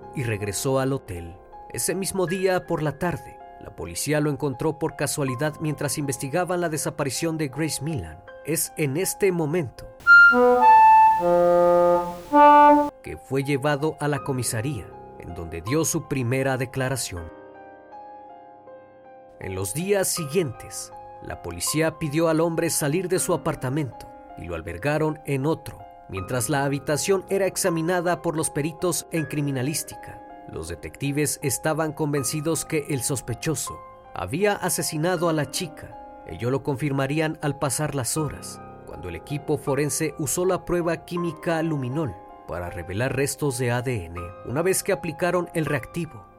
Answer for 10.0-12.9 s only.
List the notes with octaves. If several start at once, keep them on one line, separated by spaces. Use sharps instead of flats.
F6
B3
A5
F3
D4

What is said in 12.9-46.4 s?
que fue llevado a la comisaría, en donde dio su primera declaración. En los días siguientes, la policía pidió al hombre salir de su apartamento y lo albergaron en otro, mientras la habitación era examinada por los peritos en criminalística. Los detectives estaban convencidos que el sospechoso había asesinado a la chica. Ello lo confirmarían al pasar las horas cuando el equipo forense usó la prueba química luminol para revelar restos de ADN. Una vez que aplicaron el reactivo,